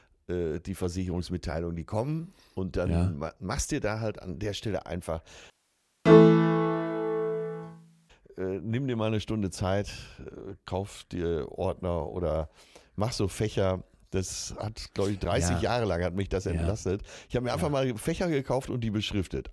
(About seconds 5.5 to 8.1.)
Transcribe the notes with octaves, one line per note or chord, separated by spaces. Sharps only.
E3 A3